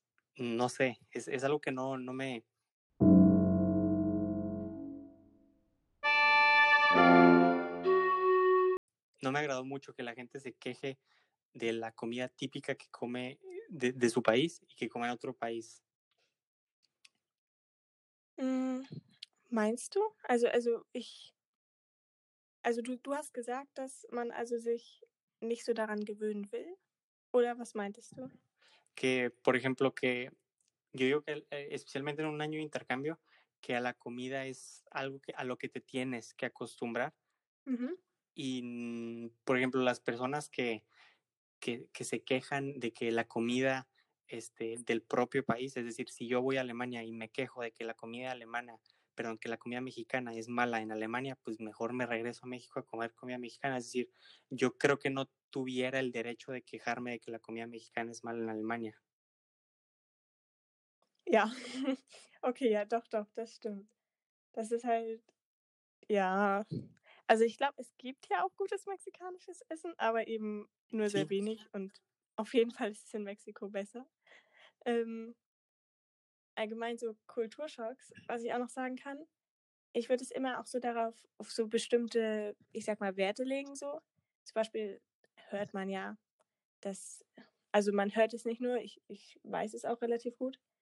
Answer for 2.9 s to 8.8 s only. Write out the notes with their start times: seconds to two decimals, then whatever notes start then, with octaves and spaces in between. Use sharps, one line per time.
3.00 F#1 G#2
6.04 D5 A5
6.93 F2 F#4 F5
7.84 F#4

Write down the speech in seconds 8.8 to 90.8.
no me agradó mucho que la gente se queje de la comida típica que come de, de su país y que come en otro país. Mm, meinst du? Also, also ich, also du, du hast gesagt, dass man also sich nicht so daran gewöhnen will. ¿Oder was meintest du? Que, por ejemplo, que yo digo que eh, especialmente en un año de intercambio, que a la comida es algo que, a lo que te tienes que acostumbrar. Uh -huh. Y, mm, por ejemplo, las personas que, que, que, se quejan de que la comida este, del propio país, es decir, si yo voy a Alemania y me quejo de que la comida alemana, perdón, que la comida mexicana es mala en Alemania, pues mejor me regreso a México a comer comida mexicana. Es decir, yo creo que no tuviera el derecho de quejarme de que la comida mexicana es mala en Alemania. Ja, okay, ja, doch, doch, das stimmt. Das ist halt, ja, also ich glaube, es gibt ja auch gutes mexikanisches Essen, aber eben nur sehr wenig und auf jeden Fall ist es in Mexiko besser. Ähm, allgemein so Kulturschocks, was ich auch noch sagen kann, ich würde es immer auch so darauf, auf so bestimmte, ich sag mal, Werte legen, so. Zum Beispiel hört man ja, dass, also man hört es nicht nur, ich, ich weiß es auch relativ gut,